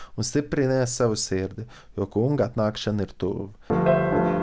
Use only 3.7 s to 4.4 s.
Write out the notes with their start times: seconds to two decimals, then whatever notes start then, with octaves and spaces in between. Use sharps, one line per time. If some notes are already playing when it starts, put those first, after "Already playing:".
Already playing: G2 D3 F3 A3
3.86 C5 E5
4.12 G2 F3 A3